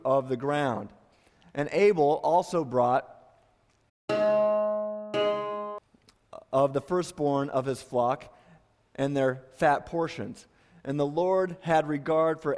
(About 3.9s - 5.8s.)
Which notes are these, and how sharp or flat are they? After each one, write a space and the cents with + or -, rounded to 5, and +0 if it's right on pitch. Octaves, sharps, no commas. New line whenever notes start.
G#3 +30
G#3 +0